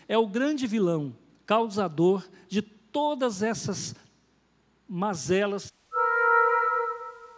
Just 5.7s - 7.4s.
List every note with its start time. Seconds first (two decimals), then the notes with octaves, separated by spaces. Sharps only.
5.93 A#4 B4 E6 F6